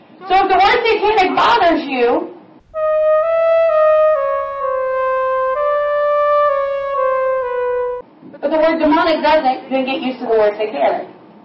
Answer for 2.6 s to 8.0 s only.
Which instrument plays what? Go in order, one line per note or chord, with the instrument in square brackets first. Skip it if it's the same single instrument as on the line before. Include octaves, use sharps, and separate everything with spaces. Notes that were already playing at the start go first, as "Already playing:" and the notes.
[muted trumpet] D#5
E5
D#5
C#5
C5
D5
C#5
C5
B4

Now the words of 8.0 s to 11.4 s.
but the word demonic doesn't, then get used to the word satanic.